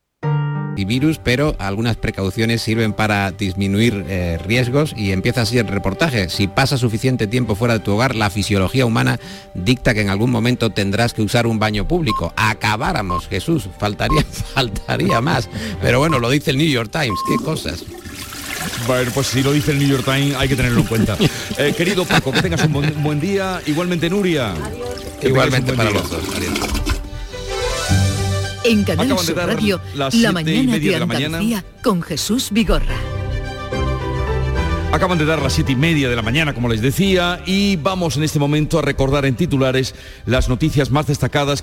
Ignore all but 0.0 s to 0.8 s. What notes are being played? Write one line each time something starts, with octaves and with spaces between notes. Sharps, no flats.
D3 A#4
G3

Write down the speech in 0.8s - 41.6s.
y virus, pero algunas precauciones sirven para disminuir eh, riesgos y empieza así el reportaje. Si pasa suficiente tiempo fuera de tu hogar, la fisiología humana dicta que en algún momento tendrás que usar un baño público. Acabáramos, Jesús, faltaría, faltaría más. Pero bueno, lo dice el New York Times, qué cosas. Bueno, pues si lo dice el New York Times hay que tenerlo en cuenta. Eh, querido Paco, que tengas un buen, día. Igualmente Nuria. Igualmente para los dos. En Canal Sur Radio, la mañana de Andalucía con Jesús Vigorra. Acaban de dar las siete y media de la mañana, como les decía, y vamos en este momento a recordar en titulares las noticias más destacadas